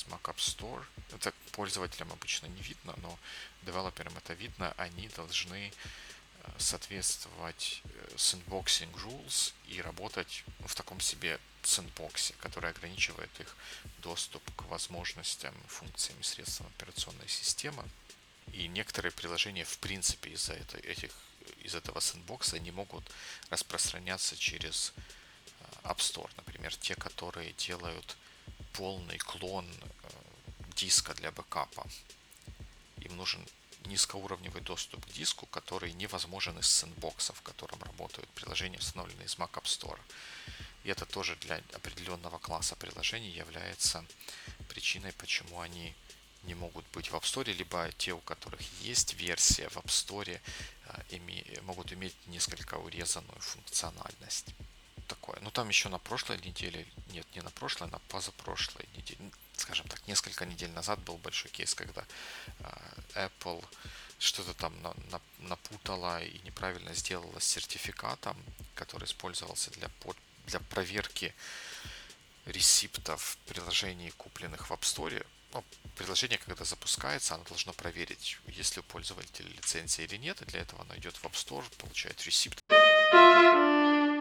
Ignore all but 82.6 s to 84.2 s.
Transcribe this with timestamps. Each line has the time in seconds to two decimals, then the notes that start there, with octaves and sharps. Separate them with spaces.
82.70 D#5
83.11 F4 E5
83.54 D4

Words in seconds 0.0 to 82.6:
Mac App Store, это пользователям обычно не видно, но девелоперам это видно, они должны соответствовать э, sandboxing rules и работать в таком себе сэндбоксе, который ограничивает их доступ к возможностям, функциям и средствам операционной системы. И некоторые приложения, в принципе, из-за этих, из этого сэндбокса не могут распространяться через э, App Store. Например, те, которые делают полный клон э, диска для бэкапа. Им нужен низкоуровневый доступ к диску, который невозможен из сэндбокса, в котором работают приложения, установленные из Mac App Store. И это тоже для определенного класса приложений является причиной, почему они не могут быть в App Store, либо те, у которых есть версия в App Store, э, могут иметь несколько урезанную функциональность. Такое. Ну, там еще на прошлой неделе, нет, не на прошлой, на позапрошлой неделе, скажем так, несколько недель назад был большой кейс, когда э, Apple что-то там напутала и неправильно сделала с сертификатом, который использовался для, для проверки ресиптов приложений, купленных в App Store ну, приложение, когда запускается, оно должно проверить, есть ли у пользователя лицензия или нет, и для этого оно идет в App Store, получает ресипт